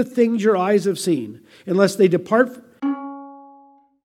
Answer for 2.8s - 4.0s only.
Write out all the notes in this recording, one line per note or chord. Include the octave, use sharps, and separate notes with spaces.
C#4